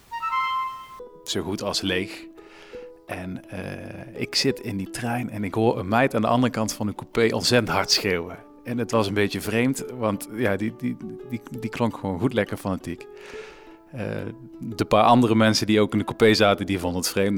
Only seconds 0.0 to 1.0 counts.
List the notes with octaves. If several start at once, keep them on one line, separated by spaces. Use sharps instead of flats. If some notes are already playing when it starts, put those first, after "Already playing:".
A#5
E6
C6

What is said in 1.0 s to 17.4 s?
zo goed als leeg. En uh, ik zit in die trein en ik hoor een meid aan de andere kant van de coupé ontzettend hard schreeuwen. En het was een beetje vreemd, want ja, die, die, die, die klonk gewoon goed lekker fanatiek. Uh, de paar andere mensen die ook in de coupé zaten, die vonden het vreemd.